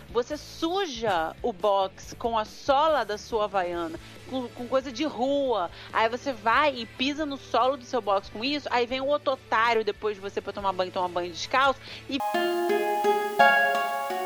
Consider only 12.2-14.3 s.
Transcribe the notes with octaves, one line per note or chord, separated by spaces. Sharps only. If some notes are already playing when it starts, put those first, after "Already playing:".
Already playing: D#5 G#5 C6
F4
G#4
G#4
C#5 F5 G#5
C#5
F#4